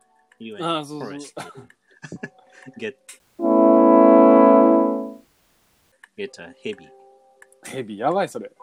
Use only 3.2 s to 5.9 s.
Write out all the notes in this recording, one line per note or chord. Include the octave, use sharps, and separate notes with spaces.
A3 B3 C#4 E4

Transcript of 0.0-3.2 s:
You あ went そうそう forest. get,